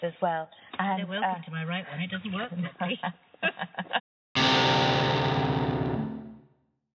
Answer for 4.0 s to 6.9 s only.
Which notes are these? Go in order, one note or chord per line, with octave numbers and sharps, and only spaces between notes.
D2 C3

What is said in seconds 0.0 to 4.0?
as well. And, They're welcome uh, to my right one. It doesn't work.